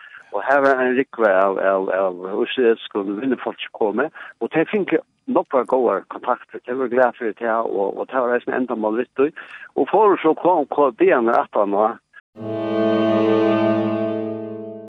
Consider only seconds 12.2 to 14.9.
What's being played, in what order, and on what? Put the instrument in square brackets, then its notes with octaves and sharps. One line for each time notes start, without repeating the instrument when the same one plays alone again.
[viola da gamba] A2 G#3 A3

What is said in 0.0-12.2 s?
Og her var en rikve av, av, av usredsk og vinne folk som kom Og det fikk nok var gode kontakter. Det var glad for det her, og, og det var reisende enda mål litt. Og for så kom KD-en rett av nå